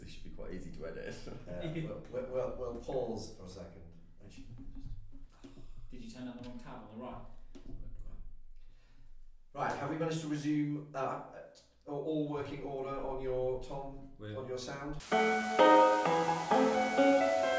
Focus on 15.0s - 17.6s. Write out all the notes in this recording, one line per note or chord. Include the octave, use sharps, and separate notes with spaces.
A3 F#5
D#4 G#4 C5 D#5
E3
G#5
A3 C4 G#5
F#5
C#4 F#5
E5
C5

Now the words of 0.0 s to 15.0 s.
This should be quite easy to edit. Uh, we'll, we'll, we'll, we'll pause for a second. Actually, Did you turn on the wrong tab on the right? Right, have we managed to resume uh, all all working order on your Tom We're, on your sound?